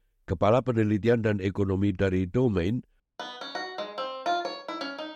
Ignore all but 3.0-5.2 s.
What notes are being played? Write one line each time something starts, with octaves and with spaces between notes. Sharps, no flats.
B3
C#4
F#4
G#3
C4
F4
C#5
E4
C#4
D#4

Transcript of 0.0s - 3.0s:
Kepala Penelitian dan Ekonomi dari Domain,